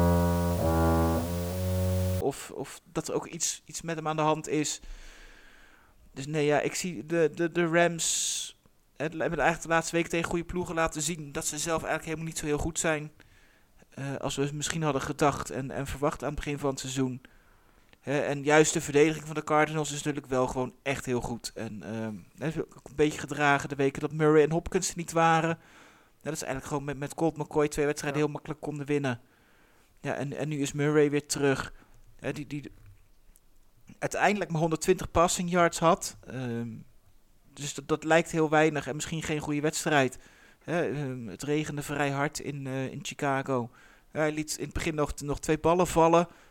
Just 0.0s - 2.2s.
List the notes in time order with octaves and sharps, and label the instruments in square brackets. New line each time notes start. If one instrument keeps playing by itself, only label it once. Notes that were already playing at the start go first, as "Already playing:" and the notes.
Already playing: [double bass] F2
E2
F2
F#2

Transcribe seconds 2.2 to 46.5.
Of, of dat er ook iets, iets met hem aan de hand is. Dus nee, ja, ik zie de, de, de Rams hebben eigenlijk de laatste weken tegen goede ploegen laten zien dat ze zelf eigenlijk helemaal niet zo heel goed zijn. Uh, als we misschien hadden gedacht en, en verwacht aan het begin van het seizoen. En juist de verdediging van de Cardinals is natuurlijk wel gewoon echt heel goed. En uh, een beetje gedragen de weken dat Murray en Hopkins er niet waren dat is eigenlijk gewoon met, met Colt McCoy twee wedstrijden heel makkelijk konden winnen. Ja, en, en nu is Murray weer terug. Die, die uiteindelijk maar 120 passing yards had. Um, dus dat, dat lijkt heel weinig en misschien geen goede wedstrijd. Hè, um, het regende vrij hard in, uh, in Chicago. hij liet in het begin nog, nog twee ballen vallen.